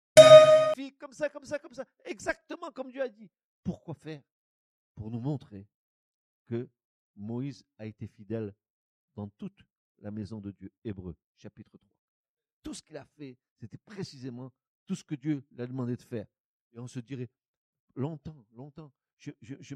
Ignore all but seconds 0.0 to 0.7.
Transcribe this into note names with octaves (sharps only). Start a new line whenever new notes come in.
D#5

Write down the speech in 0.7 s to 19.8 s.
fit comme ça, comme ça, comme ça. Exactement comme Dieu a dit. Pourquoi faire? Pour nous montrer que Moïse a été fidèle dans toute la maison de Dieu. Hébreu, chapitre 3. Tout ce qu'il a fait, c'était précisément tout ce que Dieu l'a demandé de faire. Et on se dirait, longtemps, longtemps, je,